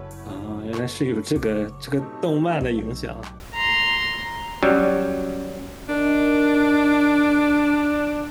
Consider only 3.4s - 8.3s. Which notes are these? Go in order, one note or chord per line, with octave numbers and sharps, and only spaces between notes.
A#5 C6
F#3 G3 C#4
D#3 D4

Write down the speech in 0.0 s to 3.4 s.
啊，原来是有这个这个动漫的影响。》，